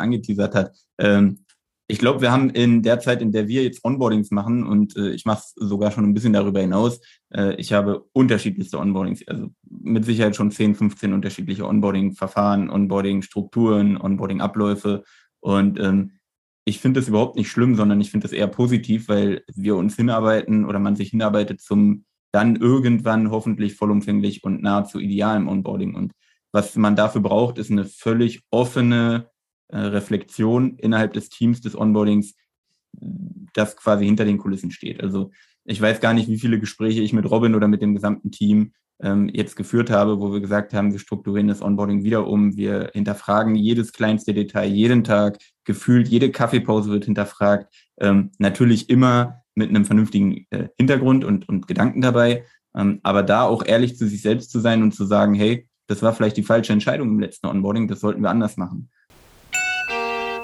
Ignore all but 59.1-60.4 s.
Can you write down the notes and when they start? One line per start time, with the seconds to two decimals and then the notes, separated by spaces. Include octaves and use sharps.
59.54 F#5 F#6 E7
59.90 A#3 G4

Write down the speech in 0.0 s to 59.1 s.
angeteasert hat. Ähm, ich glaube, wir haben in der Zeit, in der wir jetzt Onboardings machen, und äh, ich mache es sogar schon ein bisschen darüber hinaus, äh, ich habe unterschiedlichste Onboardings, also mit Sicherheit schon 10, 15 unterschiedliche Onboarding-Verfahren, Onboarding-Strukturen, Onboarding-Abläufe. Und ähm, ich finde das überhaupt nicht schlimm, sondern ich finde das eher positiv, weil wir uns hinarbeiten oder man sich hinarbeitet zum dann irgendwann hoffentlich vollumfänglich und nahezu idealen Onboarding. Und was man dafür braucht, ist eine völlig offene äh, Reflexion innerhalb des Teams des Onboardings, das quasi hinter den Kulissen steht. Also ich weiß gar nicht, wie viele Gespräche ich mit Robin oder mit dem gesamten Team ähm, jetzt geführt habe, wo wir gesagt haben, wir strukturieren das Onboarding wieder um, wir hinterfragen jedes kleinste Detail jeden Tag, gefühlt jede Kaffeepause wird hinterfragt, ähm, natürlich immer mit einem vernünftigen äh, Hintergrund und, und Gedanken dabei, ähm, aber da auch ehrlich zu sich selbst zu sein und zu sagen, hey, das war vielleicht die falsche Entscheidung im letzten Onboarding, das sollten wir anders machen.